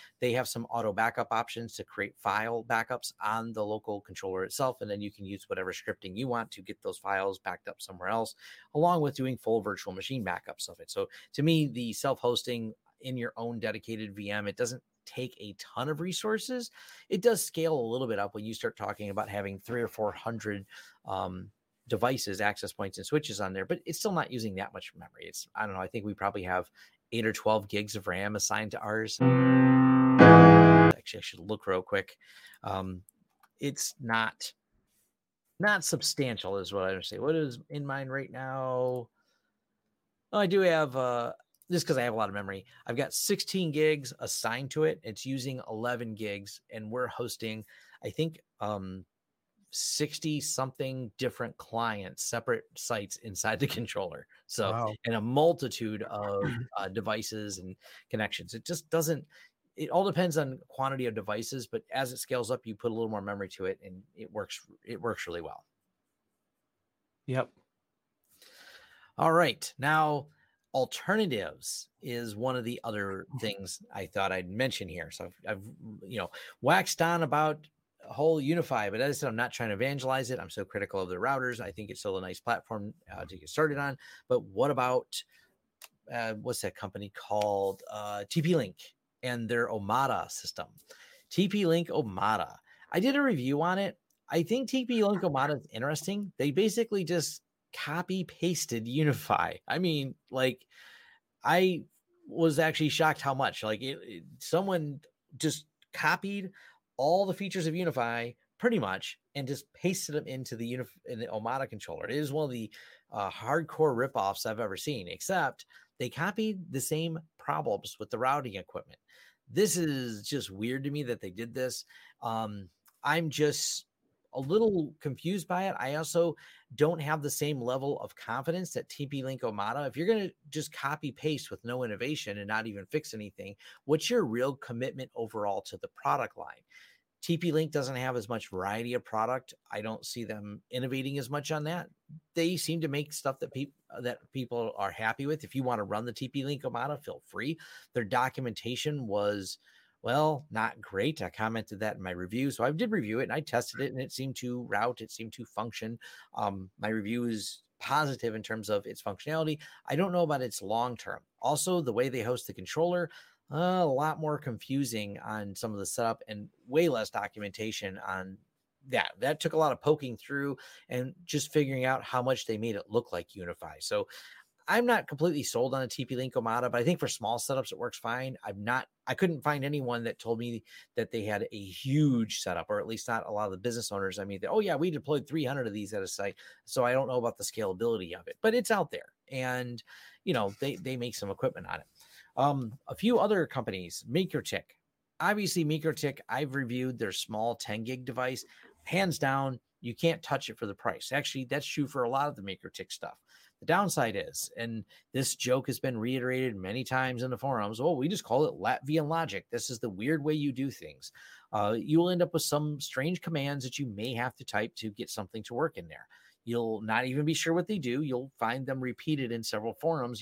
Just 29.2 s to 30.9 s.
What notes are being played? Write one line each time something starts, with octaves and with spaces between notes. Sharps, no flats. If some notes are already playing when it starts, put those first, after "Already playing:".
Already playing: C3 F3 B3
G#2 E3 G#3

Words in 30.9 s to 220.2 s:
Actually, I should look real quick. Um, it's not not substantial is what I would say. What is in mine right now? Well, I do have uh just because I have a lot of memory. I've got 16 gigs assigned to it. It's using 11 gigs, and we're hosting, I think, um 60 something different clients, separate sites inside the controller. So, wow. and a multitude of uh, devices and connections. It just doesn't, it all depends on quantity of devices, but as it scales up, you put a little more memory to it and it works, it works really well. Yep. All right. Now, alternatives is one of the other things I thought I'd mention here. So I've, I've you know waxed on about whole UniFi, but as I said, I'm not trying to evangelize it. I'm so critical of the routers. I think it's still a nice platform uh, to get started on. But what about uh, what's that company called? Uh, TP Link and their Omada system. TP Link Omada. I did a review on it. I think TP Link Omada is interesting. They basically just copy pasted UniFi. I mean, like, I was actually shocked how much. Like, it, it, someone just copied all the features of UniFi pretty much and just pasted them into the, Unif- in the Omada controller. It is one of the uh, hardcore ripoffs I've ever seen, except they copied the same problems with the routing equipment. This is just weird to me that they did this. Um, I'm just a little confused by it. I also don't have the same level of confidence that TP Link Omada. If you're going to just copy paste with no innovation and not even fix anything, what's your real commitment overall to the product line? TP Link doesn't have as much variety of product. I don't see them innovating as much on that. They seem to make stuff that people that people are happy with. If you want to run the TP Link Omada, feel free. Their documentation was well, not great. I commented that in my review. So I did review it and I tested it and it seemed to route, it seemed to function. Um, my review is positive in terms of its functionality. I don't know about its long term. Also, the way they host the controller, uh, a lot more confusing on some of the setup and way less documentation on that. That took a lot of poking through and just figuring out how much they made it look like UniFi So I'm not completely sold on a TP Link Omada, but I think for small setups it works fine. I'm not. I couldn't find anyone that told me that they had a huge setup, or at least not a lot of the business owners. I mean, oh yeah, we deployed 300 of these at a site, so I don't know about the scalability of it, but it's out there, and you know they they make some equipment on it. Um, a few other companies, MikroTik. Obviously, MikroTik, I've reviewed their small 10 gig device. Hands down, you can't touch it for the price. Actually, that's true for a lot of the MikroTik stuff. The downside is, and this joke has been reiterated many times in the forums. Oh, we just call it Latvian logic. This is the weird way you do things. Uh, you will end up with some strange commands that you may have to type to get something to work in there. You'll not even be sure what they do. You'll find them repeated in several forums.